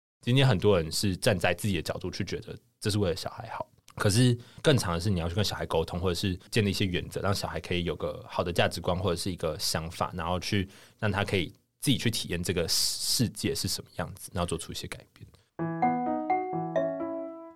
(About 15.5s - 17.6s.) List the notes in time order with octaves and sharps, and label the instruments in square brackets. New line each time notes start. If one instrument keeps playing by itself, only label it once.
[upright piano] E3
[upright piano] B3 [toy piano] F#5
[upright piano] D#4
[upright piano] F#4 [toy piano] F#5
[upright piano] E3
[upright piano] C#4 [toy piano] E5
[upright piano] E4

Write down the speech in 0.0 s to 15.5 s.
今天很多人是站在自己的角度去觉得这是为了小孩好。可是更长的是，你要去跟小孩沟通，或者是建立一些原则，让小孩可以有个好的价值观或者是一个想法，然后去让他可以自己去体验这个世界是什么样子，然后做出一些改变。